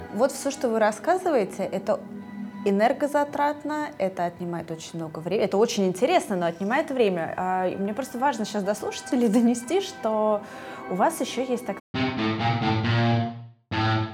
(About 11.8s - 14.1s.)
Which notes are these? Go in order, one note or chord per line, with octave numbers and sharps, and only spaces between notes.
C3
A2
A#2
A2
A#2
A2